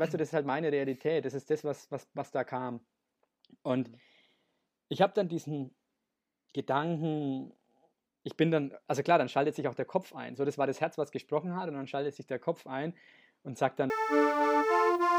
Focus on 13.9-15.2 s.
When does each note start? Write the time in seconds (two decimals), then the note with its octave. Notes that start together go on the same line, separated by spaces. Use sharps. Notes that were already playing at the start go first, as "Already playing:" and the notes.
Already playing: A4
14.11 D4
14.40 A4
14.70 F4
14.99 F4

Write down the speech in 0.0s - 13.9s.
weißt du, das ist halt meine Realität, das ist das, was, was, was da kam. Und ich habe dann diesen Gedanken, ich bin dann, also klar, dann schaltet sich auch der Kopf ein. So, das war das Herz, was gesprochen hat, und dann schaltet sich der Kopf ein und sagt dann,